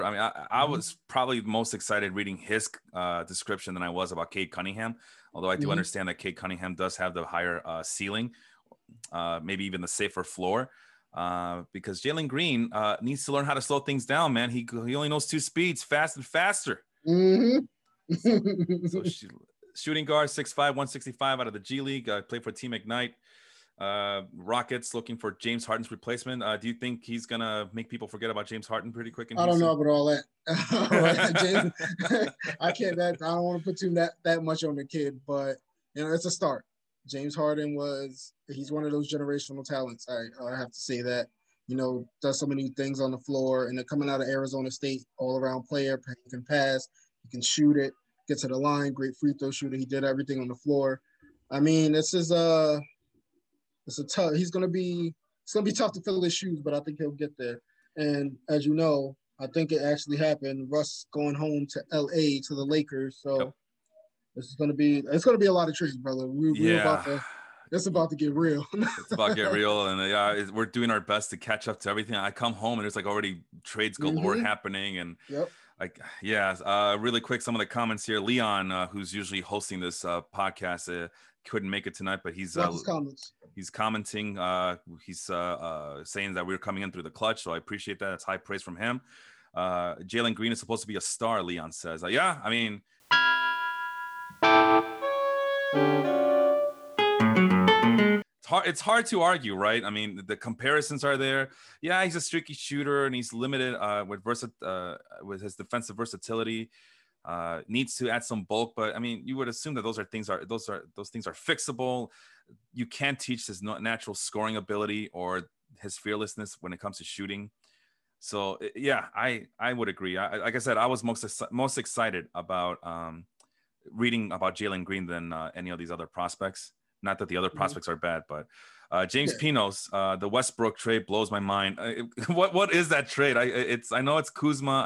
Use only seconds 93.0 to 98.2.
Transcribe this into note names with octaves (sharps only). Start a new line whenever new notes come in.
B5 F6 G#6
E4 A4 G5 D6
C#5
D3 C#4 G4
C#4 F4 F#4 D5
G#4
A2
F#3
F#2
A4
A#2
G#3